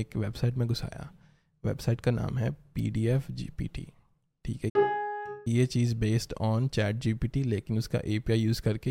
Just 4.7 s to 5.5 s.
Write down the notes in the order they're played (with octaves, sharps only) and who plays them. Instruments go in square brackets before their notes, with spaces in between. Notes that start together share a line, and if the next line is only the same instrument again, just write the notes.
[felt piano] G#4